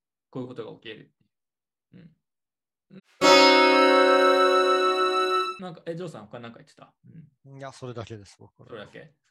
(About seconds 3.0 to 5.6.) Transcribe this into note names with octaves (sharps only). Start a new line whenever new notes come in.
C#4 D#4 F#4 C5 E6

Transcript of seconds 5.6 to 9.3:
なんか、え、ジョーさん他何か言ってた？うん。いや、それだけです、僕からそれだけ？